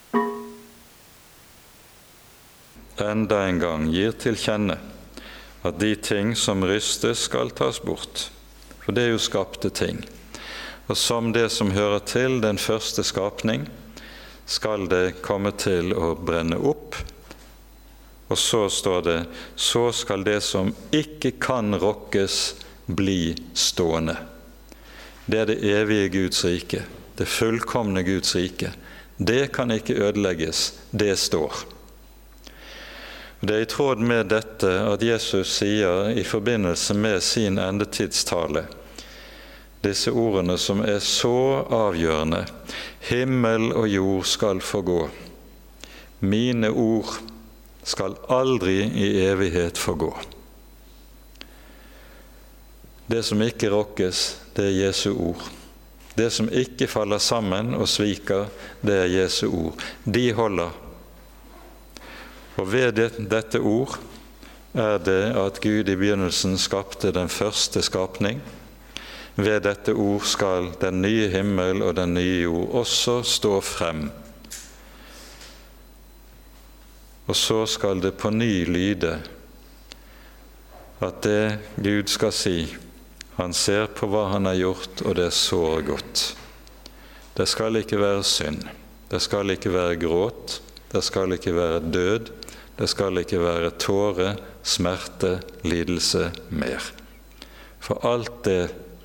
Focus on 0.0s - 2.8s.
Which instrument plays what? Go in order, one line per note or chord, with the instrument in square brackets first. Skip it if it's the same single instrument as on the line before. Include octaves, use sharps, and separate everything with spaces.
[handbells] A#3 G#4 B5 C#6 A#6